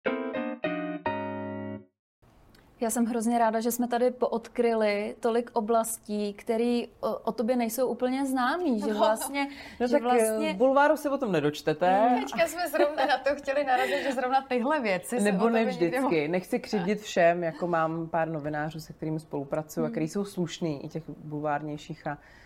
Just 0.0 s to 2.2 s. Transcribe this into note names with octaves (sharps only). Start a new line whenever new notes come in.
B3 C4 E4 A4 A#4 C5
A#3 B3 D4 C5 D#5
F3 D4 D#4 F#4 D#5
G#2 C#4 F#4 D#5 A#5